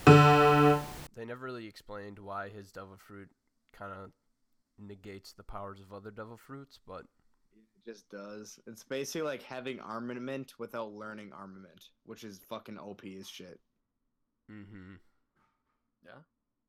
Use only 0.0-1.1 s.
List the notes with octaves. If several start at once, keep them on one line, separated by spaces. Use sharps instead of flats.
D3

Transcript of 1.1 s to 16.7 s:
They never really explained why his devil fruit kind of negates the powers of other devil fruits, but It just does. It's basically like having armament without learning armament, which is fucking OP as shit. mm-hmm. Yeah.